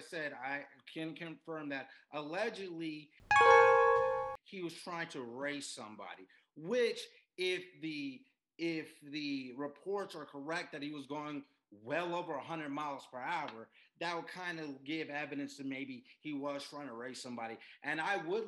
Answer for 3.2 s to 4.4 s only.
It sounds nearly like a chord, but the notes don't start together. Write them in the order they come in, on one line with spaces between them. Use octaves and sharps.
G#5 C#6 A#4 C5 A5